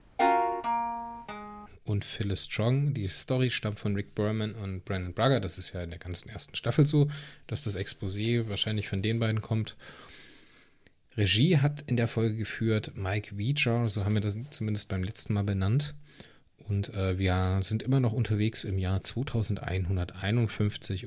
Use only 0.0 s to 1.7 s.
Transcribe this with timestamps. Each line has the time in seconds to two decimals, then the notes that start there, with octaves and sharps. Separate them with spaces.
0.19 C#4 F4 F#4 A#4 F5 G5
0.64 A#3
1.28 G#3